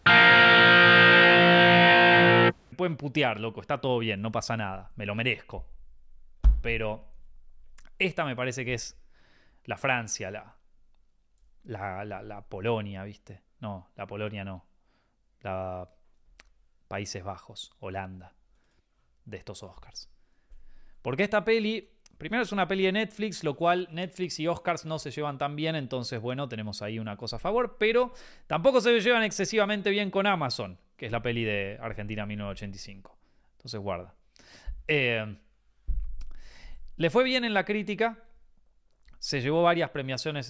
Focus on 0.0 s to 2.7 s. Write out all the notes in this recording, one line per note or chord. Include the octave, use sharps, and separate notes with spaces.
F3 A#3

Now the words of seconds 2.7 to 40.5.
pueden putear, loco, está todo bien, no pasa nada, me lo merezco. Pero esta me parece que es la Francia, la, la, la, Polonia, ¿viste? No, la Polonia no. La Países Bajos, Holanda, de estos Oscars. Porque esta peli, primero es una peli de Netflix, lo cual Netflix y Oscars no se llevan tan bien, entonces bueno, tenemos ahí una cosa a favor, pero tampoco se llevan excesivamente bien con Amazon, que es la peli de Argentina 1985. Entonces guarda. Eh, le fue bien en la crítica, se llevó varias premiaciones